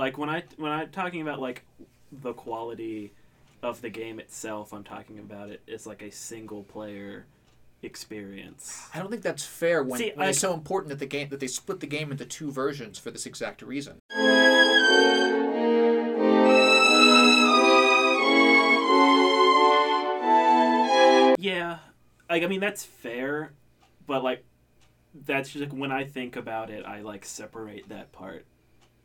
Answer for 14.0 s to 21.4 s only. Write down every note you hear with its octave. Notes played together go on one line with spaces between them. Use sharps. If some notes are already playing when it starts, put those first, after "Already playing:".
A3 C4 E4 G#4 G#6
A#3 C#4 F#4 A4 G6
A#3 D#4 G#4
A3 C4 D#4 G4
E6
B3 D#4 G#4
C4 E4 G4 D#6
A#3 C#4 E4 G#4 C#6
C#4 F#4 A4 C6
D4 F#4 A4
B3 E4 A4 A5
C4 E4 G4 G#5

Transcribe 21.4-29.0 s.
Yeah, like I mean that's fair, but like that's just like when I think about it, I like separate that part.